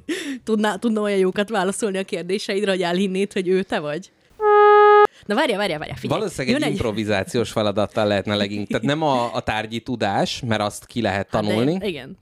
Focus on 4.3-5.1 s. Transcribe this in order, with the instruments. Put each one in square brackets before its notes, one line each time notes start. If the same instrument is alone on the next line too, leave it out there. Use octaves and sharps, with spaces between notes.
[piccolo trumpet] G#4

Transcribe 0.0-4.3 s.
Tudná, tudna olyan jókat válaszolni a kérdéseidre, hogy elhinnéd, hogy ő te vagy?